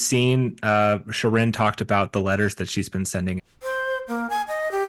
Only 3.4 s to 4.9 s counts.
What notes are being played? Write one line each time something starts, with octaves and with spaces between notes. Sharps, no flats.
C5
A#3
G#5
D#5
G4